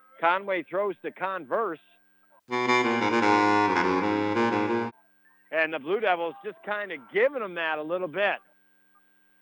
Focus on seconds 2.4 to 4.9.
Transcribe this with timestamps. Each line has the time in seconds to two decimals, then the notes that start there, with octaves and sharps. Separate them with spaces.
2.51 B2
2.68 B2
2.84 A#2
3.01 G#2
3.11 A#2
3.22 G#2
3.68 F#2
3.75 F2
3.83 F#2
4.02 G#2
4.35 A#2
4.51 G#2
4.68 A#2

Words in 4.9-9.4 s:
and the Blue Devils just kind of giving them that a little bit.